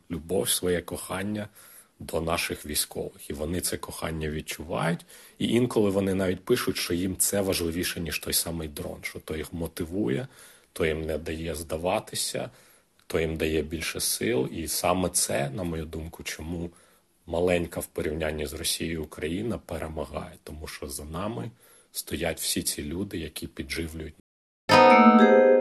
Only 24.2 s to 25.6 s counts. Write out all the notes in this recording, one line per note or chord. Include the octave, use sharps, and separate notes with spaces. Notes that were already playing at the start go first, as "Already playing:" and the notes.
B3 D#4 A4 C5
A3 A#3 E6
G4 G#4 C5